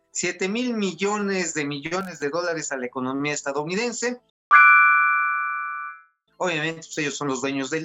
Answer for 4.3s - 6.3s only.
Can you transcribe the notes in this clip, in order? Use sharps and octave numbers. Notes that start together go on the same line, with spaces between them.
D6 E6 F#6 G#6 C7 D7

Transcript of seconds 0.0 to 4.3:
7 mil millones de millones de dólares a la economía estadounidense.